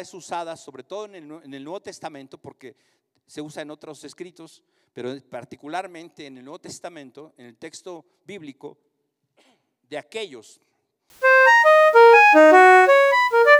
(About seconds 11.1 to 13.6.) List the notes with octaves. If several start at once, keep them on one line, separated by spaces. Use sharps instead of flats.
C5
A#5
D#5
A#4
G#5
D#4
F#4
C#5
B5
A#4
D5